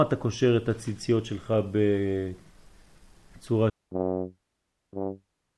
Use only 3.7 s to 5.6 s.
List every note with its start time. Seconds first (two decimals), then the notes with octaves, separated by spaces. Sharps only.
3.92 F#2
4.94 G2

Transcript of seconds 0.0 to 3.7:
אתה קושר את הציציות שלך בצורה